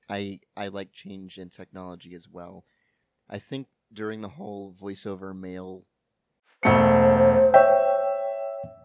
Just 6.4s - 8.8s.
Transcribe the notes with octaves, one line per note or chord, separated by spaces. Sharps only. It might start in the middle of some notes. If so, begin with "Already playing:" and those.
E1 A3 C5 C#7
C#5 E5 G5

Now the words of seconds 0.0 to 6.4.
I I like change in technology as well. I think during the whole voiceover mail